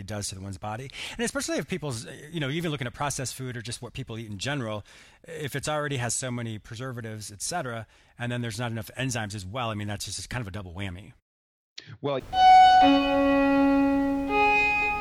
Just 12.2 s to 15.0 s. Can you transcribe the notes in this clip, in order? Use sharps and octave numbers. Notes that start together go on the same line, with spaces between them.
F#5
C#4
G#4